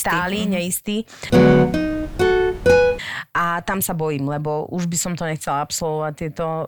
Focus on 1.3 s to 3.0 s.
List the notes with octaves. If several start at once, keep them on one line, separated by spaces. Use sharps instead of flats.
D3 F#3 G#3 B3
D#4
F#4 A4
B4 G#5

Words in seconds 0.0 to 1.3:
nestály, Mhm. neistý.